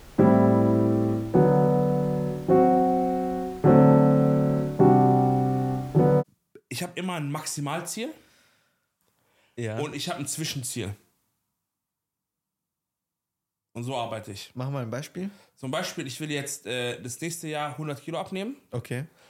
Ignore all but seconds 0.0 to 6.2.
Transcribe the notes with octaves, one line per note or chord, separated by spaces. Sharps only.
A2 G3 C4 E4
D3 F#3 B3
F#3 C4 F#4
D3 F#3 A3 C4
C3 G3 D4 F#4
D3 F#3 B3